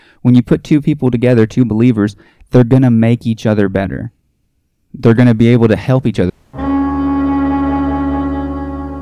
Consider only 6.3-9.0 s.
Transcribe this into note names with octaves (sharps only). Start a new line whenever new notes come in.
D2 C#4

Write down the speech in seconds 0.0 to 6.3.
when you put two people together, two believers, they're going to make each other better. They're going to be able to help each other.